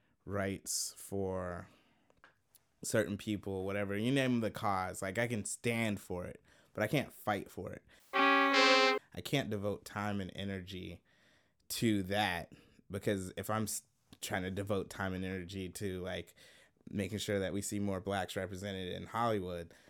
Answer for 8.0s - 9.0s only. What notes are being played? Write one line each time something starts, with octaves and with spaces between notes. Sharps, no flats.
C#4 G4
C4 G#4 C5